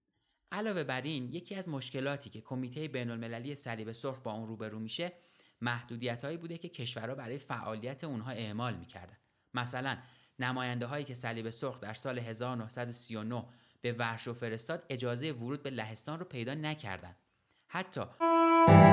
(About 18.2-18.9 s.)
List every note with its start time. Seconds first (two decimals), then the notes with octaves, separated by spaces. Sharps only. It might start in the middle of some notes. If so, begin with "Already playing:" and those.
Already playing: E4
18.67 G2 E3 G3